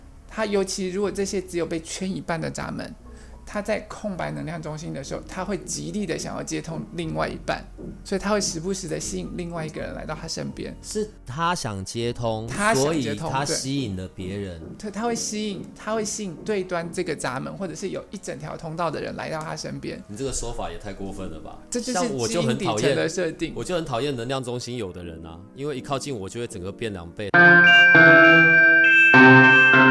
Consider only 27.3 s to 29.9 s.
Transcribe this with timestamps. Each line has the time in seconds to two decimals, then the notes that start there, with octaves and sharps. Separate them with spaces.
27.34 F3 G6
27.64 D7 F7
27.94 E3 G6
28.24 D7 F7
28.53 G6
28.84 C7 E7 G7
29.13 C3 G6
29.43 C7 E7 G7
29.73 C3 F6